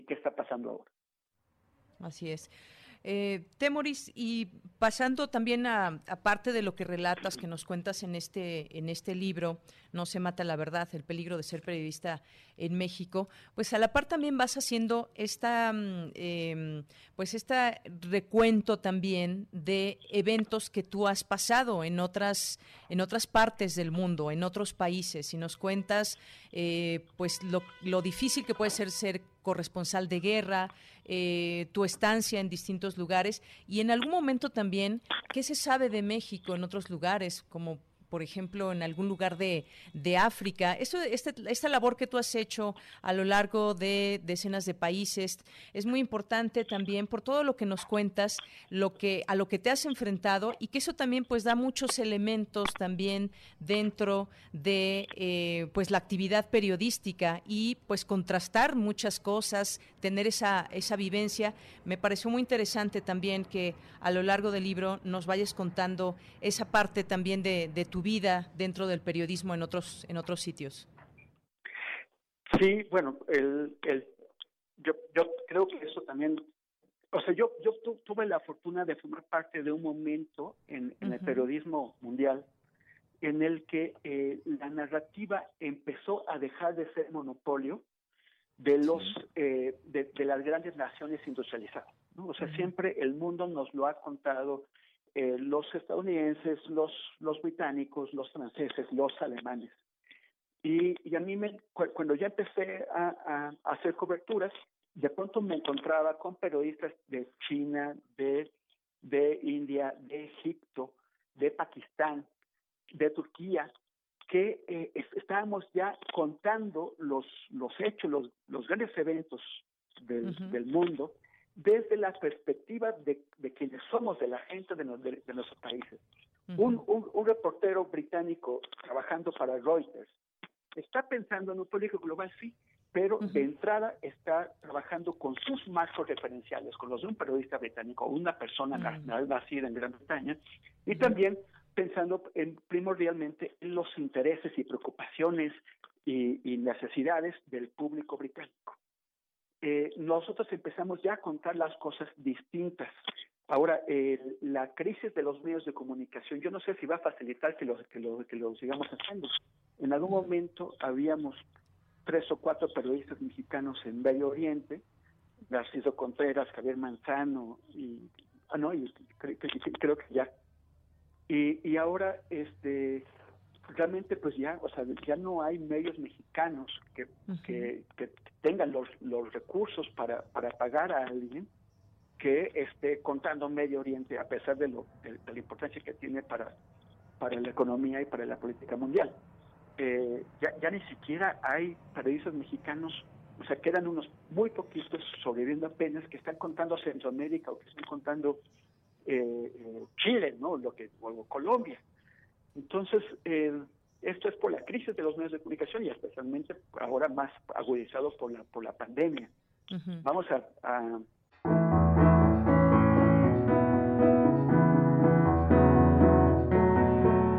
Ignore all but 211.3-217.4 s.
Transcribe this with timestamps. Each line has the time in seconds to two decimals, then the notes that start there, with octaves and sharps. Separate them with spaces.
211.45 E3 A3 E4
211.71 E2
211.97 E3 A3 E4
212.22 A2
212.46 E3 C#4
212.72 A2
212.97 E3 C#4
213.23 B2
213.48 B3 E4
213.73 B2
213.99 B3 E4
214.24 C#3
214.49 E3 B3 E4
214.74 C#3
214.99 E3 B3 E4
215.25 E2
215.50 C#3 F#3 B3 E4
215.75 E2
216.00 C#3 F#3 B3 E4
216.26 B2
216.51 F#3 A3
216.76 B2
217.02 F#3 A3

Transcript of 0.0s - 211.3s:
qué está pasando ahora. Así es. Eh, Temoris, y pasando también a, parte de lo que relatas, que nos cuentas en este, en este libro, No se mata la verdad, el peligro de ser periodista en México, pues a la par también vas haciendo esta, mm, em, pues este recuento también de eventos que tú has pasado en otras, en otras partes del mundo, en otros países, y nos cuentas eh, pues lo, lo difícil que puede ser ser corresponsal de guerra, eh, tu estancia en distintos lugares y en algún momento también qué se sabe de México en otros lugares, como por ejemplo, en algún lugar de, de África. Esto, este, esta labor que tú has hecho a lo largo de decenas de países es muy importante también por todo lo que nos cuentas, lo que, a lo que te has enfrentado y que eso también pues da muchos elementos también dentro de eh, pues la actividad periodística y pues contrastar muchas cosas, tener esa, esa vivencia. Me pareció muy interesante también que a lo largo del libro nos vayas contando esa parte también de, de tu vida dentro del periodismo en otros en otros sitios? Sí, bueno, el, el, yo, yo creo que eso también, o sea, yo, yo tuve la fortuna de formar parte de un momento en, en el periodismo mundial en el que eh, la narrativa empezó a dejar de ser monopolio de los eh, de, de, las grandes naciones industrializadas. ¿no? O sea, siempre el mundo nos lo ha contado eh, los estadounidenses, los, los británicos, los franceses, los alemanes. Y, y a mí, me, cuando ya empecé a, a, hacer coberturas, de pronto me encontraba con periodistas de China, de, de India, de Egipto, de Pakistán, de Turquía, que eh, estábamos ya contando los, los hechos, los, los grandes eventos del, del mundo desde la perspectiva de, de, quienes somos, de la gente de, de, nuestros países. un, un, reportero británico trabajando para Reuters está pensando en un político global, sí, pero de entrada está trabajando con sus marcos referenciales, con los de un periodista británico, una persona nacida en Gran Bretaña, y también pensando en, primordialmente en los intereses y preocupaciones y, necesidades del público británico. Eh, nosotros empezamos ya a contar las cosas distintas. Ahora, la crisis de los medios de comunicación, yo no sé si va a facilitar que lo, que lo, que lo sigamos haciendo. En algún momento habíamos tres o cuatro periodistas mexicanos en Medio Oriente, Narciso Contreras, Javier Manzano y ah no, y creo que ya. Y ahora este realmente pues ya, o sea, ya no hay medios mexicanos que, que, tengan los, los recursos para, para pagar a alguien que esté contando Medio Oriente a pesar de, lo, de, la importancia que tiene para, para la economía y para la política mundial. Eh, ya, ya ni siquiera hay periodistas mexicanos, o sea, quedan unos muy poquitos sobreviviendo apenas que están contando Centroamérica o que están contando eh, eh, Chile, ¿no? Lo que, o Colombia. Entonces, esto es por la crisis de los medios de comunicación y especialmente ahora más agudizado por la, por la pandemia. Vamos a,